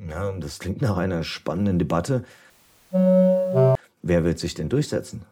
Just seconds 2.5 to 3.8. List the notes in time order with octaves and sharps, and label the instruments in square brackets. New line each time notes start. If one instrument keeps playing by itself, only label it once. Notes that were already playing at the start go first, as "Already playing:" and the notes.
[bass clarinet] F#3
C3